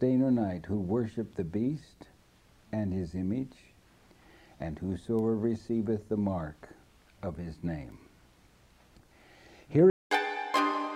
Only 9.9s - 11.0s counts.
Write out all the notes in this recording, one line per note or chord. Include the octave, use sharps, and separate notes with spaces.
G#4 F#5 G5 A5
D4 G4 D#5 C6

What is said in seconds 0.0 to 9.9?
day nor night who worship the beast and his image and whosoever receiveth the mark of his name. Here